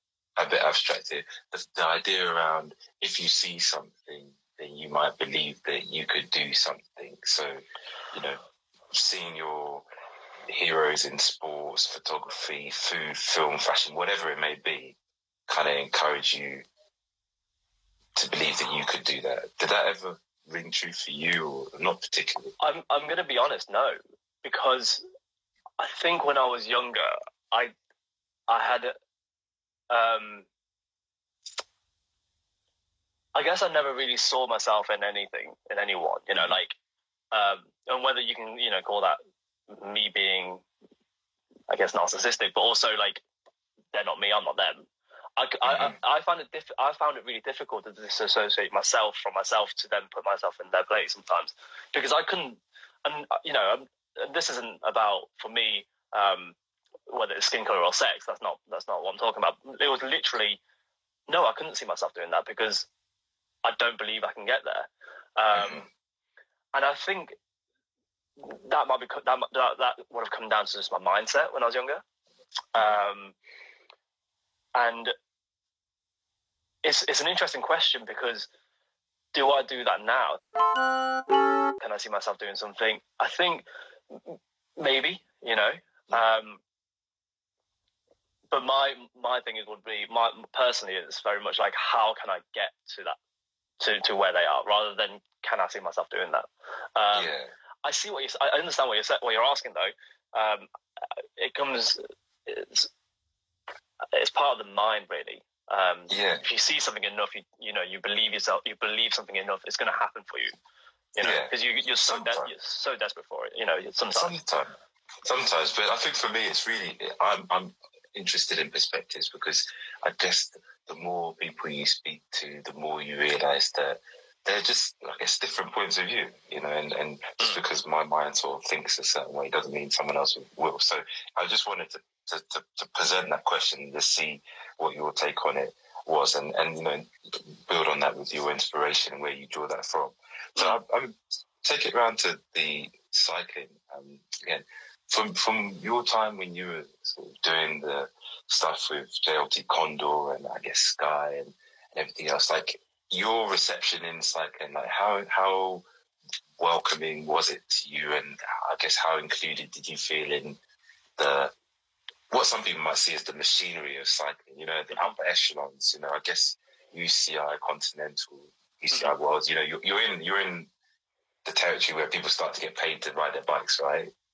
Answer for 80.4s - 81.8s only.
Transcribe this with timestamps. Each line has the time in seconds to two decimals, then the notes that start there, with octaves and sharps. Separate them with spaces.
80.55 A4 F5 C6
80.76 C4 F#6 F#7
81.30 C#4 G4 A4 G#5 F#7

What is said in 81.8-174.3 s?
Can I see myself doing something? I think maybe, you know. Um, but my my thing is would be my personally it's very much like how can I get to that to, to where they are rather than can I see myself doing that. Um, yeah. I see what you. I understand what you're what you're asking though. Um, it comes. It's, it's part of the mind, really. Um, Yeah. If you see something enough, you you know you believe yourself. You believe something enough, it's going to happen for you. You know, Yeah. because you you're so de- you're so desperate for it. You know, sometimes. Sometimes, sometimes, but I think for me, it's really I'm I'm interested in perspectives because I guess the more people you speak to, the more you realise that they're just I guess different points of view, you know, and and just because my mind sort of thinks a certain way doesn't mean someone else will. So I just wanted to to, to, to present that question to see what your take on it was, and and you know build on that with your inspiration and where you draw that from. So I, I'm take it round to the cycling um, again. From from your time when you were sort of doing the stuff with JLT Condor and I guess Sky and, and everything else, like your reception in cycling, like how how welcoming was it to you, and I guess how included did you feel in the what some people might see as the machinery of cycling? You know, the upper echelons. You know, I guess UCI Continental, UCI mm-hmm. Worlds. You know, you're, you're in you're in the territory where people start to get paid to ride their bikes, right?